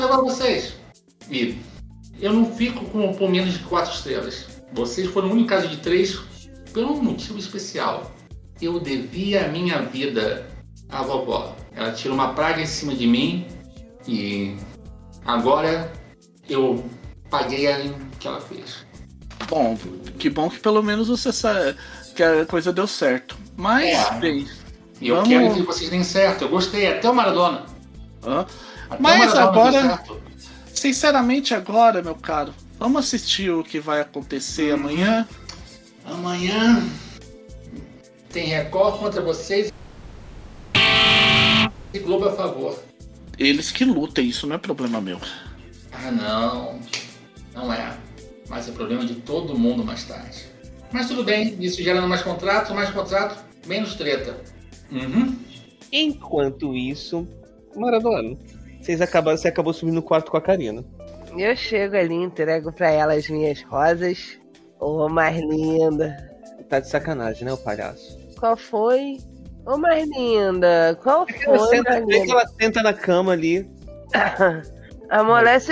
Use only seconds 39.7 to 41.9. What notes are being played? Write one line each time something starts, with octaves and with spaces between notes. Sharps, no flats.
A3 G4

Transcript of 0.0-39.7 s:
levar vocês. E eu não fico com por menos de quatro estrelas. Vocês foram o único caso de três por um motivo especial. Eu devia a minha vida à vovó. Ela tirou uma praga em cima de mim e agora eu paguei a que ela fez. Bom, que bom que pelo menos você sabe que a coisa deu certo. Mas, É. bem. E eu Vamos- quero que vocês deem certo. Eu gostei, até o Maradona. Até Mas o Maradona agora-. Sinceramente, agora, meu caro, vamos assistir o que vai acontecer amanhã. Amanhã tem Record contra vocês